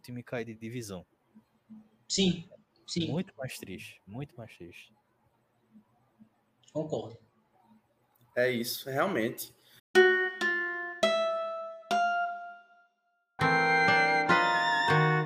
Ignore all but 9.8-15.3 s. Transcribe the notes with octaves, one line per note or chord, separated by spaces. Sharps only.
F#4
F4
E5
F5
E3 A3 C4 A#4 G5 C7
D4
F4 B4 D#5 A#5 A6
D#3 F#4 C5